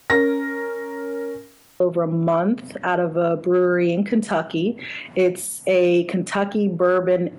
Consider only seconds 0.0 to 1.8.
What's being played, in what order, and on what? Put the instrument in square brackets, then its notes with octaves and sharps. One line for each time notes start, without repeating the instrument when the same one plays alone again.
[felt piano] C#4 A#4 A#6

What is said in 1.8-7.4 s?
over a month out of a brewery in Kentucky. It's a Kentucky bourbon